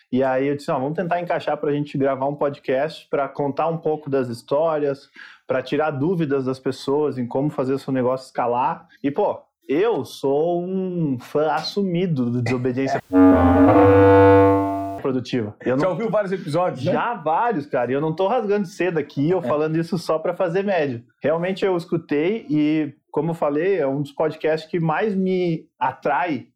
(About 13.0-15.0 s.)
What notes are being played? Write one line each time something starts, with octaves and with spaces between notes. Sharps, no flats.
F#2
F2
F#2
G#2
G2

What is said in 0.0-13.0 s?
E aí eu disse, vamos tentar encaixar para a gente gravar um podcast para contar um pouco das histórias, para tirar dúvidas das pessoas em como fazer seu negócio escalar. E, pô, eu sou um fã assumido de desobediência é.